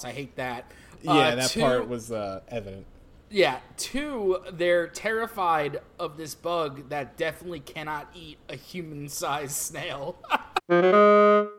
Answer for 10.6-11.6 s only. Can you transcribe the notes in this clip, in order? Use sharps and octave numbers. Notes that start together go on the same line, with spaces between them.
F3
F#3
G#3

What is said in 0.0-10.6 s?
I hate that. Yeah, Uh, that two- part was uh, evident. Yeah. Two, they're terrified of this bug that definitely cannot eat a human-sized snail.